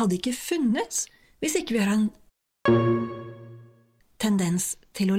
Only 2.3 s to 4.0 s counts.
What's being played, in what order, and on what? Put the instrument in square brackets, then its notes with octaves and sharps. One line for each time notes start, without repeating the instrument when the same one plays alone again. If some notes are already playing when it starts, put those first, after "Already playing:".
[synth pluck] A#2 C#5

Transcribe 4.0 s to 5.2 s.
tendens til å